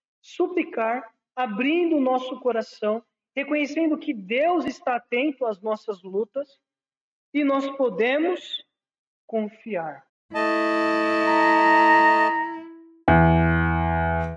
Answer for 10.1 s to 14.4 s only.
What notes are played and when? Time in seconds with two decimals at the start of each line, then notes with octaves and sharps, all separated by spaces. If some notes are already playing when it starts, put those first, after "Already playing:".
10.35 A3 E4 D#5 A5
11.27 A#5
13.08 E2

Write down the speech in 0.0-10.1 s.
suplicar, abrindo o nosso coração, reconhecendo que Deus está atento às nossas lutas e nós podemos confiar,